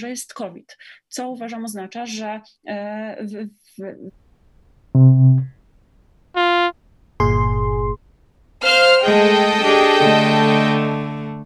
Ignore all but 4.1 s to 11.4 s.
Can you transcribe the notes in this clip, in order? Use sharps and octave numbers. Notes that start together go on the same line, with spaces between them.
C3
F4
G1 A#2 G#4 C6
C5 F5 F6
G#3 A3 G#4 A4 D#5 G5
D4 G4 G#4
D3 A3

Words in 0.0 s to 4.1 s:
że jest COVID. Co uważam oznacza, że, e, w, w,